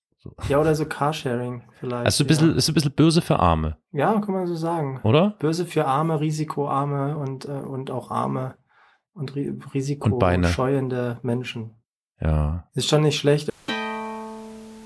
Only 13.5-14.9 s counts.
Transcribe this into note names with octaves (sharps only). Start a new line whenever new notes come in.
A3 D#5 G5 B5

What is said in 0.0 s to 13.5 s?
ja, oder so Carsharing vielleicht. Also ein bisschen, ja. ist ein bisschen böse für Arme, ja, kann man so sagen. oder? Böse für Arme, Risikoarme und, äh, und auch Arme und risikoscheuende Menschen. Ja. Ist schon nicht schlecht.